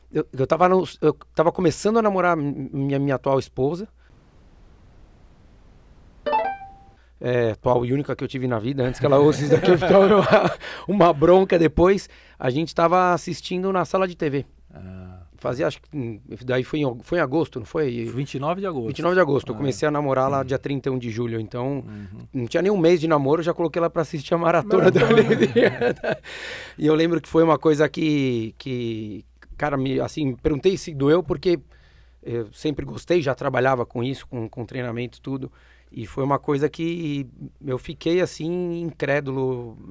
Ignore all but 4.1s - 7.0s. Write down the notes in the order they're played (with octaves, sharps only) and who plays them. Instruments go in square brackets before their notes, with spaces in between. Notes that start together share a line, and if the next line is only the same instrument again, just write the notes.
[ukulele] D5
A5
E5
G5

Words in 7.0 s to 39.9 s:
é, atual e única que eu tive na vida, antes que ela ouça isso daqui, eu ficava uma, uma bronca depois. A gente estava assistindo na sala de TV. Ah. Fazia, acho que. Daí foi em, foi em agosto, não foi? 29 de agosto. 29 de agosto. Ah, eu comecei a namorar lá uhum. dia 31 de julho. Então, uhum. não tinha nem um mês de namoro, já coloquei ela pra assistir a maratona da Olimpíada. e eu lembro que foi uma coisa que. que cara, me, assim, perguntei se doeu, porque eu sempre gostei, já trabalhava com isso, com, com treinamento tudo. E foi uma coisa que eu fiquei assim, incrédulo.